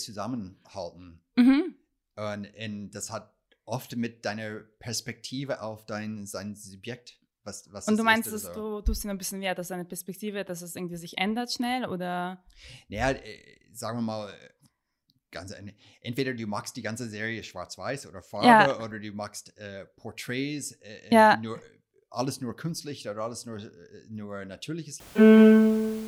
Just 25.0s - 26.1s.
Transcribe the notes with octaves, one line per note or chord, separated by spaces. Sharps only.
A3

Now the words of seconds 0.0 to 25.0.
zusammenhalten. Mhm. Und, und das hat oft mit deiner Perspektive auf dein sein Subjekt, was, was Und du meinst, dass du tust dir ein bisschen wert, dass deine Perspektive, dass es irgendwie sich ändert schnell oder? Naja, äh, sagen wir mal, äh, ganz, entweder du magst die ganze Serie schwarz-weiß oder Farbe Ja. oder du magst äh, Porträts, äh, Ja. nur, alles nur Kunstlicht oder alles nur, äh, nur natürliches